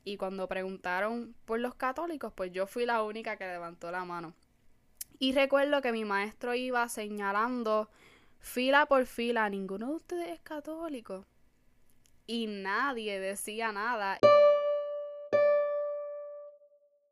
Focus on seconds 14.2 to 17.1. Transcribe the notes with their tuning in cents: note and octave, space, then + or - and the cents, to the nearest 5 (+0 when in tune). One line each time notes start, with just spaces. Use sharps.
D5 -10
D5 -10